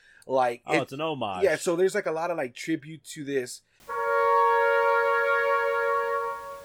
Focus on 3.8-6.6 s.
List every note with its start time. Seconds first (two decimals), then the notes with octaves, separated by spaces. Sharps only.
3.90 A#4 C#5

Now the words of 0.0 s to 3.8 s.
like oh, it- it's an homage. yeah so there's like a lot of like tribute to this